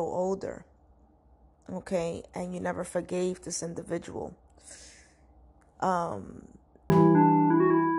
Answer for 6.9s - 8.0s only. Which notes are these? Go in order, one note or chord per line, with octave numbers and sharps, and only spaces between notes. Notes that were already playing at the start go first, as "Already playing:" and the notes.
Already playing: E3 G3 E4
D4
E4
F#4
E4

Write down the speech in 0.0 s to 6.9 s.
older, okay, and you never forgave this individual. Um,